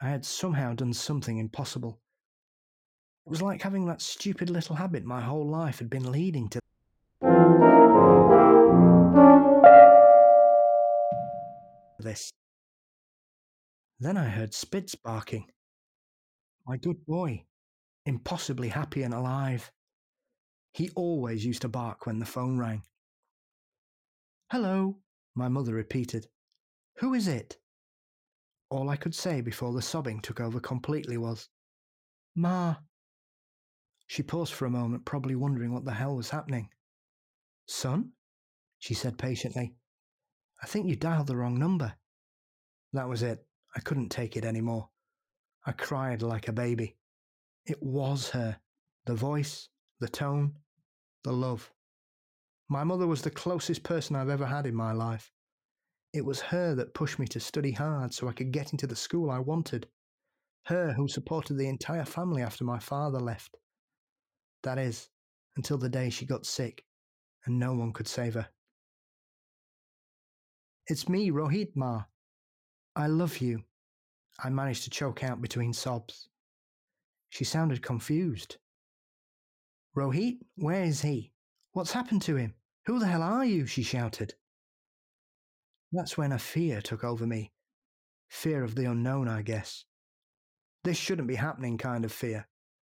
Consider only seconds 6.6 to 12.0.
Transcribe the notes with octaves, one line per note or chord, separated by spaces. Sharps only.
G2 E3 F3 C4 F4 A4
A#3 C#4 D#4 E4 A#4
A1 F2 G#2 D3 G#4 C5
A#3 E4 G4
A#1 F2
C#4 D4
D5 F5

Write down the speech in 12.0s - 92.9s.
this. Then I heard Spitz barking. My good boy, impossibly happy and alive. He always used to bark when the phone rang. Hello, my mother repeated. Who is it? All I could say before the sobbing took over completely was, Ma. She paused for a moment, probably wondering what the hell was happening. Son? She said patiently. I think you dialed the wrong number. That was it. I couldn't take it any more. I cried like a baby. It was her. The voice, the tone, the love. My mother was the closest person I've ever had in my life. It was her that pushed me to study hard so I could get into the school I wanted. Her who supported the entire family after my father left. That is, until the day she got sick and no one could save her. It's me, Rohit Ma. I love you. I managed to choke out between sobs. She sounded confused. Rohit, where is he? What's happened to him? Who the hell are you? she shouted. That's when a fear took over me. Fear of the unknown, I guess. This shouldn't be happening kind of fear.